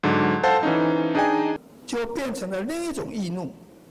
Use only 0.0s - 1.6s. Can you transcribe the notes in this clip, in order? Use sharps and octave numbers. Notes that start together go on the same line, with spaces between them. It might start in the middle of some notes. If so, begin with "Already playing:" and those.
G#2 D3 F#3
A4 C5 F5 F#5 A5
E3 C#4 D#4
D4 D#4 G#4 D#5 G5 G#5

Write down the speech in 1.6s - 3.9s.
就变成了另一种易怒，